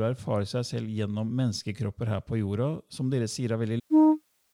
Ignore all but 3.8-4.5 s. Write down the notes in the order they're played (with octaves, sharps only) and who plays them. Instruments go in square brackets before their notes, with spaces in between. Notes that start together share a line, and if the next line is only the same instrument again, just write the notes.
[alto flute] D#4